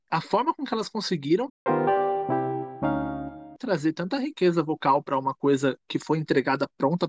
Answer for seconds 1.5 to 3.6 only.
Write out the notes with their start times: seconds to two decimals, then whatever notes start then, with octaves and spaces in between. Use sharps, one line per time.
1.66 D#3 B3 F4 G4 A#4 C5
1.87 G4 D5
2.29 C3 E4 G4
2.82 D2 C#4 D#4 F5